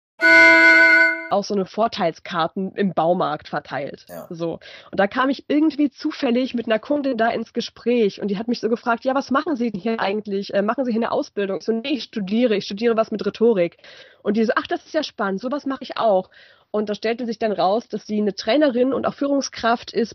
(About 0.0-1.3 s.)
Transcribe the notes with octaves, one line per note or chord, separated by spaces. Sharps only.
E4 F#6 C7